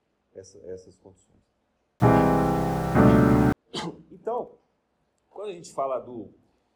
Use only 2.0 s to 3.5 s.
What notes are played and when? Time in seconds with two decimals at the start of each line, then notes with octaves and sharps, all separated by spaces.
2.02 C2 C3 E3 G#3 C4
2.95 C#2 B2 F#3 A3 D4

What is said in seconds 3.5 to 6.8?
Então, quando a gente fala do